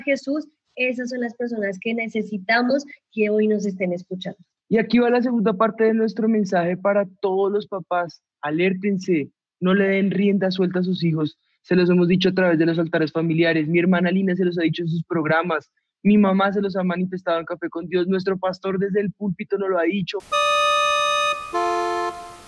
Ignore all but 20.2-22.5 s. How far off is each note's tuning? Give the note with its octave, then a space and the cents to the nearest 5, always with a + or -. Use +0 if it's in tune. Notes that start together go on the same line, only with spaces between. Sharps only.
D5 +0 D#6 +0
F4 +0 A4 +0